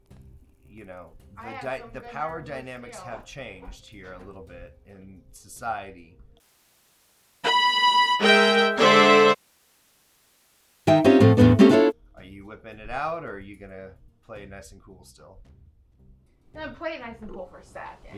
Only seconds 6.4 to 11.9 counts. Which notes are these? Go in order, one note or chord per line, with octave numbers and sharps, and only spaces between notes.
B5
G#3 A#4 E5 G5
D3 G#3 A4 C5 D5 E5
D#3 D#4 E5 G5
C4 C#4 D#4 F4 G4 C#5
A2 F3 A3 C4
E2 A2 C3 D#3 B3 D4
A3 A#3 C4 C#4 G4 A4
D4 E4 F4 A4 A#4 C#5